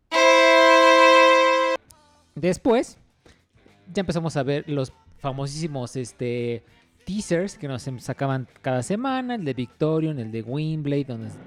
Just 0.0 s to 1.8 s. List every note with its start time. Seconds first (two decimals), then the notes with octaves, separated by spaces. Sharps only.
0.11 E4 C5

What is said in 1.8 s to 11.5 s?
después, ya empezamos a ver los famosísimos, este, teasers que nos sacaban cada semana, el de Victorion, el de Windblade, donde